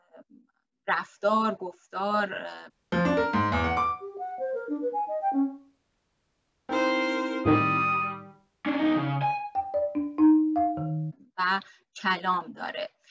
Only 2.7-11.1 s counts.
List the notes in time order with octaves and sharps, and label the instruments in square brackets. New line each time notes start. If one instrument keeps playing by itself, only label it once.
[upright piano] F3
D4
A#4
G#2
E2
F#5
D6
[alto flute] G4
F#5
C5
A#4
D4
B4
G#5
D#5
G5
C#4
[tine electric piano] C4 D#4 E4 [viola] A#4 C5
[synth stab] A2 D#3 [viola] G3 [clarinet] D#6
[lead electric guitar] C#4 D4
E2 D#4
C#3
G#5
[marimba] G5
D5
D4
D#4
F5
D#3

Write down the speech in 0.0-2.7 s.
رفتار گفتار